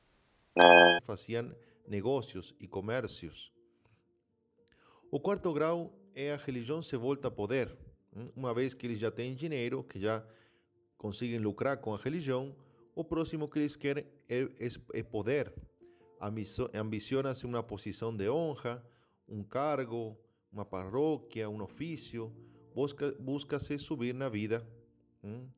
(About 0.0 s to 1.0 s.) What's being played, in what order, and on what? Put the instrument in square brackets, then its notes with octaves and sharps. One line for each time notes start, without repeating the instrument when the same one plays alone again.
[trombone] F2 [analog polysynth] G#5 G6 D#7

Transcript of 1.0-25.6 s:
Faziam negócios e comércios. O quarto grau é a religião se volta a poder. Uma vez que eles já têm dinheiro, que já conseguem lucrar com a religião, o próximo que eles querem é, é poder. Ambiciona-se uma posição de honra, um cargo, uma paróquia, um ofício. Busca-se busca subir na vida.